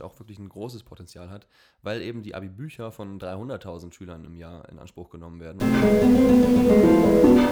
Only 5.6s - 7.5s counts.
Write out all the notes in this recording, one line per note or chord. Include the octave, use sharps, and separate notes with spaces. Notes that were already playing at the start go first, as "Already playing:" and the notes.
C3 A3
G#3 B4
B3 B4
C4
A3
B3
B3 B4
B3
A3
G#3
F3 E4
G#3 B4
B3 D4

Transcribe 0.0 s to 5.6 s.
auch wirklich ein großes Potenzial hat, weil eben die Abi-Bücher von 300.000 Schülern im Jahr in Anspruch genommen werden